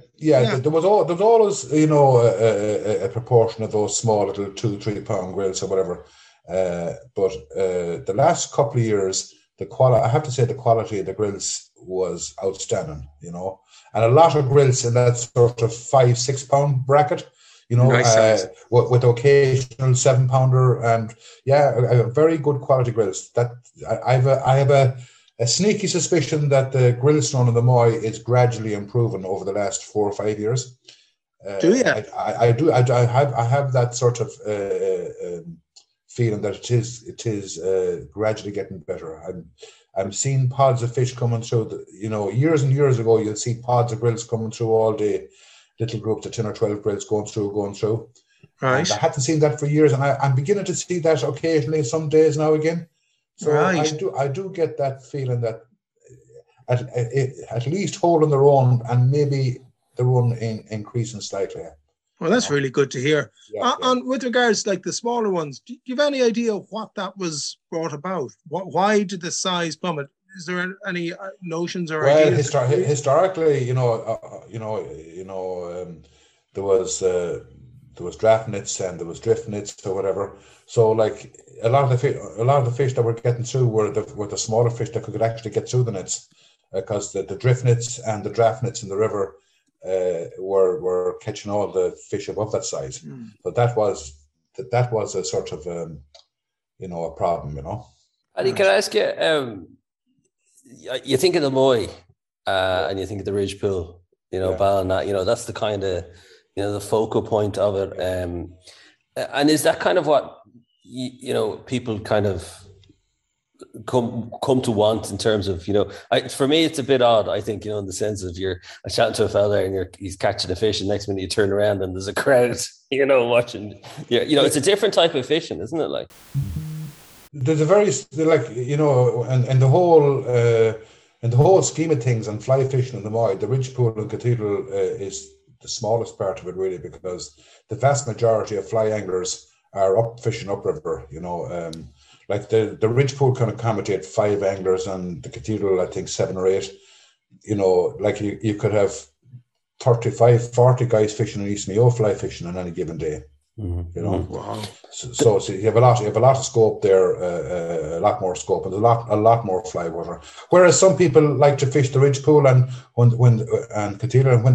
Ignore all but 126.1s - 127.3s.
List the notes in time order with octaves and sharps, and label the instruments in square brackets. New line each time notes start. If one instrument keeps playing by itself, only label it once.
[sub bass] C#3
G2
F2
D#3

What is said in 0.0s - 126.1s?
yeah, yeah. there was all there was always you know a, a, a, proportion of those small little two three pound grilse or whatever, uh, but uh, the last couple of years the quality I have to say the quality of the grilse was outstanding, you know, and a lot of grilse in that sort of five six pound bracket. You know, nice uh, with, with, occasional seven pounder and yeah, a, a very good quality grilse. That I, I have a I have a a sneaky suspicion that the grillstone of the Moy is gradually improving over the last four or five years. Uh, do you? I, I, I, do. I, I, have. I have that sort of uh, uh, um, feeling that it is. It is uh, gradually getting better. I'm. I'm seeing pods of fish coming through. The, you know, years and years ago, you'll see pods of grilse coming through all day, little groups of ten or twelve grilse going through, going through. Right. And I hadn't seen that for years, and I, I'm beginning to see that occasionally, some days now again. So right. I do I do get that feeling that at, at, at least holding their own and maybe the run in, increasing slightly. Well, that's really good to hear. Yeah, uh, yeah. And with regards like the smaller ones, do you have any idea what that was brought about? What, why did the size plummet? Is there any uh, notions or well, ideas? Histor- historically, you know, uh, uh, you know, you know, um, there was uh, there was draft nets and there was drift nets or whatever. So like a lot of the fish, a lot of the fish that were getting through were the were the smaller fish that could actually get through the nets, because uh, the, the drift nets and the draft nets in the river uh, were were catching all the fish above that size. Mm. But that was that that was a sort of um, you know a problem, you know. Adi, can I ask you? Um, you think of the Moy, uh, and you think of the Ridge Pool, you know, yeah. you know, that's the kind of you know the focal point of it. Um, and is that kind of what you, you know people kind of come come to want in terms of you know I, for me it's a bit odd I think you know in the sense of you're chatting to a fella and you're he's catching a fish and next minute you turn around and there's a crowd you know watching yeah you know it's a different type of fishing isn't it like